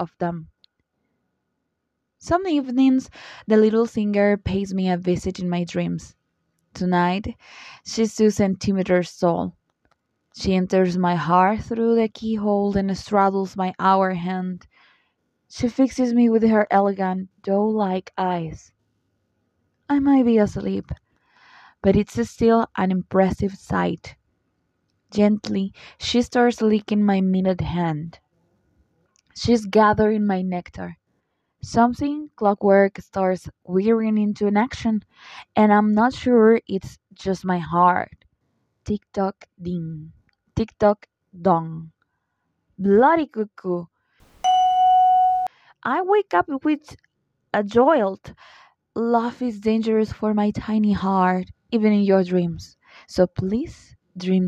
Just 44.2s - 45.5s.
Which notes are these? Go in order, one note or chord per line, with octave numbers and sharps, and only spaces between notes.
F#5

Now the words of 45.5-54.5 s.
I wake up with a jolt. Love is dangerous for my tiny heart, even in your dreams. So please dream